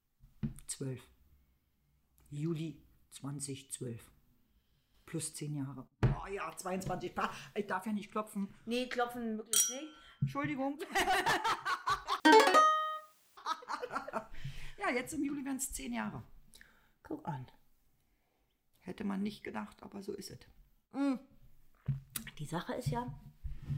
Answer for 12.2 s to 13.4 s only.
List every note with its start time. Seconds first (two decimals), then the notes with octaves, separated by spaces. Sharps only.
12.25 D#4
12.32 A4
12.40 C#5
12.47 F#4
12.54 D#5